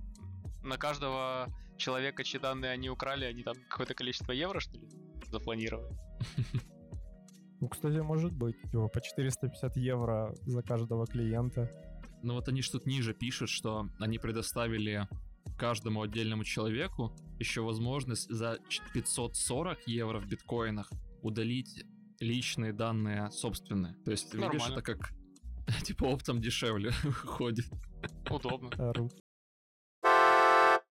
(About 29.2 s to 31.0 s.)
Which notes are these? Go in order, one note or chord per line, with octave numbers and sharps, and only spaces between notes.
F4 G4 A4 C5 E5 F#5